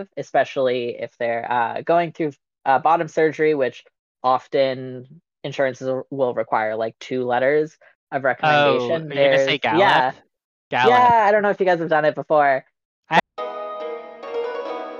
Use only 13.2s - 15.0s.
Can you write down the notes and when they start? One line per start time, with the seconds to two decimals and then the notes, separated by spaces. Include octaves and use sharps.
13.38 E3 G#3 B3 D#5
13.80 E3 A#3
14.23 B2 C#5
14.27 A#3
14.34 A#4
14.44 B4
14.55 C#5
14.65 D#3 G3 B3 E4